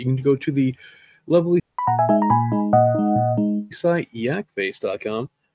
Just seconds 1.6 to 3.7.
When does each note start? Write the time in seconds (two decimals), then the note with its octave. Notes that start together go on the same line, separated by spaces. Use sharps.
1.78 B5
1.87 A#2 F#5 A#5
1.99 E5 G#5
2.09 G#3 D#4 E5 G#5
2.22 A#5
2.30 A#2 G#5 B5
2.52 G#3 D#4
2.73 A#2 D#5 F#5
2.95 G#3 D#4
3.16 A#2
3.38 G#3 D#4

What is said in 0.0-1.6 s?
can go to the lovely